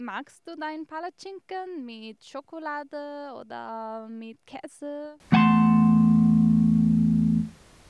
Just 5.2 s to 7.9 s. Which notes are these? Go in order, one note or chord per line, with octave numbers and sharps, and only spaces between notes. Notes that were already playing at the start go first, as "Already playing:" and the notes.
E2 A3 F#5 G#5 A5 C6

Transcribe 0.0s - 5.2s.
magst du deinen Palatschinken? Mit Schokolade oder mit Käse?